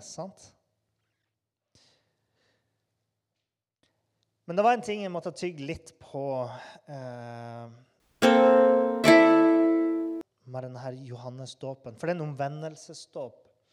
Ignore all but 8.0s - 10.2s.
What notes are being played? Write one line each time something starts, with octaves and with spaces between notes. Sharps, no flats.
A#3 C4 A4
E4 A4 D5 E5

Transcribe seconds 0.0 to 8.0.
sant? Men det var en ting jeg måtte tygge litt på eh,